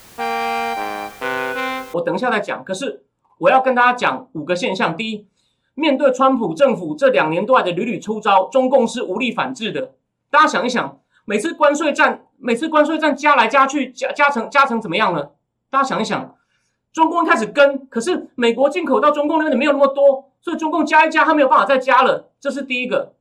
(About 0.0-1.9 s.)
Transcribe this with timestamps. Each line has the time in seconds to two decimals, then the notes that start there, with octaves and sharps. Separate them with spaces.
0.19 A#3 G5
0.76 G#2
1.21 C3 B4
1.55 C4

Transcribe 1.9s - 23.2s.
我等一下再讲。可是我要跟大家讲五个现象：第一，面对川普政府这两年多来的屡屡出招，中共是无力反制的。大家想一想。每次关税战，每次关税战加来加去，加加成加成怎么样呢？大家想一想，中共开始跟，可是美国进口到中共那边的没有那么多所以中共加一加，他没有办法再加了，这是第一个。